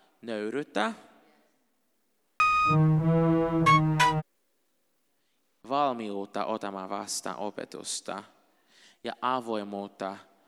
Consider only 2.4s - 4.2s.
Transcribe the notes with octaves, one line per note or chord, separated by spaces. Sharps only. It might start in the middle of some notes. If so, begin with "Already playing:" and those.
Already playing: D#6
D#3
E3
D#3 C#6
B5